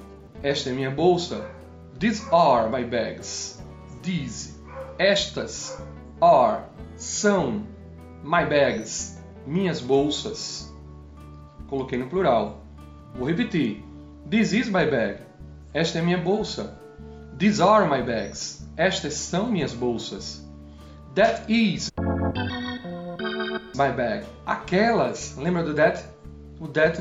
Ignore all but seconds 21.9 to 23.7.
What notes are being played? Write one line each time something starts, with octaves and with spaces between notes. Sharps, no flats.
F2 F3 A3 C#4
G2 B3 A5 G6
B3 C#6 A#6
F3
A3 F#4 D#6 G6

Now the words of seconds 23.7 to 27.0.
my bag. Aquelas, lembra do that? O that